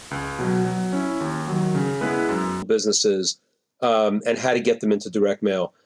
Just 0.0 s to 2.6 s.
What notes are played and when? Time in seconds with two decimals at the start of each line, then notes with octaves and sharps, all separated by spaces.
0.11 C#2
0.39 B2 F#3
0.65 F#3
0.93 C#4 E4
1.20 D#2
1.48 D#3 F#3
1.75 C#3
2.01 G#3 B3 E4 B4
2.29 F#2